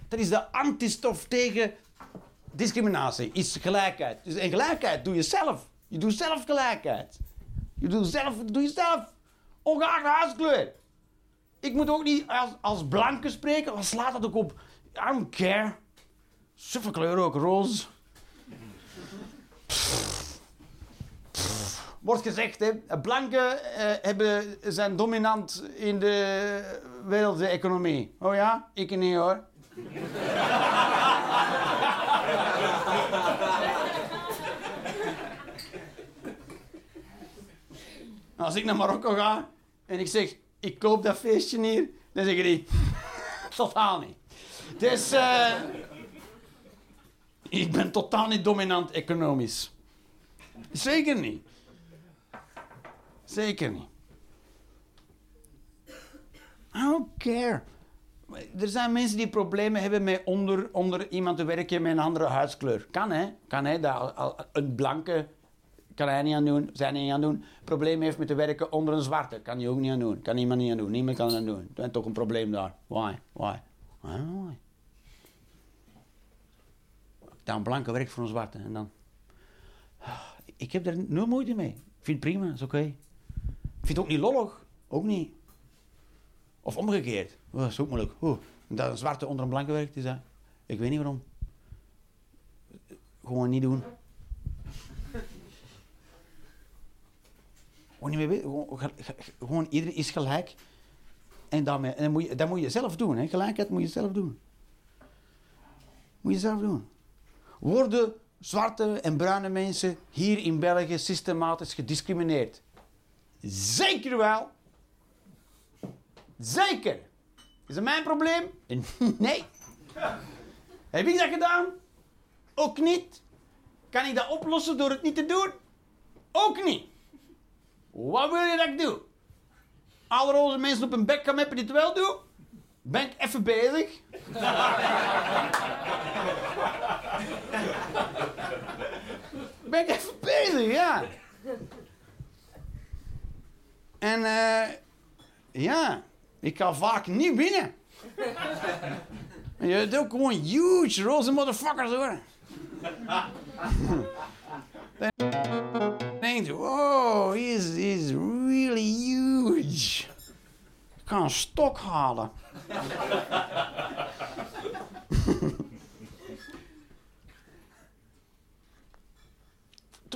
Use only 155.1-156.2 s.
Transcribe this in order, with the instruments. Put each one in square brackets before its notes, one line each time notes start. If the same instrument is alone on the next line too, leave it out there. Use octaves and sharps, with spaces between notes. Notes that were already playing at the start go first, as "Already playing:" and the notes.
[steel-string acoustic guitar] B2 [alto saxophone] B3
[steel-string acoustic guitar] C#3
B2
[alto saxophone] A#3
A#3
G#3
[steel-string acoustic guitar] B2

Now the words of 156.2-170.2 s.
denk je, wow, he is, he is really huge. Ik kan een stok halen. Het